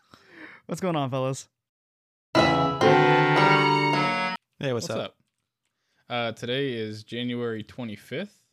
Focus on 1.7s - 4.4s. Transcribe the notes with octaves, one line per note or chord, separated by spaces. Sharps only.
E2 G2 C#3 E4 G#4 E5
D3 D#3 C4 F#4 A4 B4 A5
G3 G#4 A#5 C#7
F#3 A#3 G#6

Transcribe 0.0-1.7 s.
What's going on, fellas?